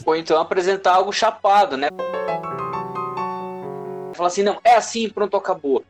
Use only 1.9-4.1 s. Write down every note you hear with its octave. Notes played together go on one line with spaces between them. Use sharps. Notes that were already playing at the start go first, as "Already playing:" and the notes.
Already playing: F#3
C5
F#3
A4 C#5
E3 E5 G#5
C#6 E6
C3
C6 D#6
F#3 A5 C#6
F#3 C6 D#6
F#3 A5 C#6
F#3
C#3
F#3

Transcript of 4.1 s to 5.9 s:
Falar assim, não, é assim, pronto, acabou.